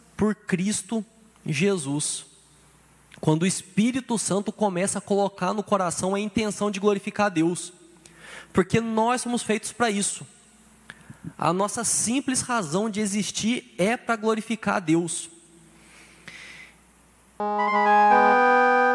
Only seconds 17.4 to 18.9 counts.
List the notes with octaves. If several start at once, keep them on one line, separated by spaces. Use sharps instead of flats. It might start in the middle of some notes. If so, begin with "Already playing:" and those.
Already playing: G#3
B5
C6
G#3 B5
G#5
B3 G5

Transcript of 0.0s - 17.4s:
por Cristo Jesus. Quando o Espírito Santo começa a colocar no coração a intenção de glorificar a Deus. Porque nós somos feitos para isso. A nossa simples razão de existir é para glorificar a Deus.